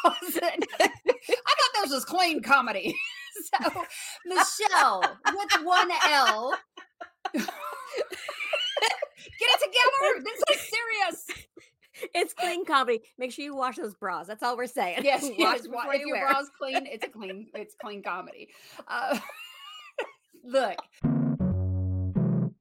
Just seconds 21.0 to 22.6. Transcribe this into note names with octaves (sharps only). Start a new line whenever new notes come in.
D3 E3 A#3 C4
E2 C#3 F#3
F#2
C3 E3 F#3 G#3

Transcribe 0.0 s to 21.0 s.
I thought this is clean comedy. So Michelle with one L. Get it together. This is serious. It's clean comedy. Make sure you wash those bras. That's all we're saying. Yes, Wash yes. before wa- If you your wear. bra's clean, it's a clean. It's clean comedy. Uh, look,